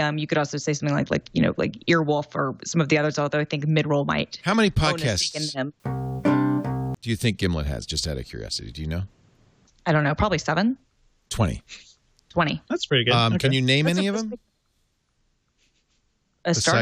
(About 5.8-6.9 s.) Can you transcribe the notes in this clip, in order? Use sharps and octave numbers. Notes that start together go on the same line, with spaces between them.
C2
C3 G3 D4
C2